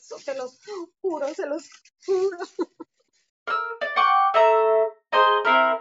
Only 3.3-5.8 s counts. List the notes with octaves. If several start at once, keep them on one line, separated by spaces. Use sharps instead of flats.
A#4 E6
D5
F#5 G5 C#6 D6
A3 E5 A#5
G#4 C5 D#5 A#5
C4 E4 A#4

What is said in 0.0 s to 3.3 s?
eso se los juro, se los juro.